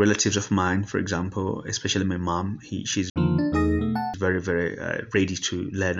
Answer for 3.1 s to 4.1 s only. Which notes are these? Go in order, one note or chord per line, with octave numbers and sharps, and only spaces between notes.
F2 D3 D#3 F3 A#3
D4
E2 A3 D#4 G#4 D#6 A#6
B2 A3
F#5 A5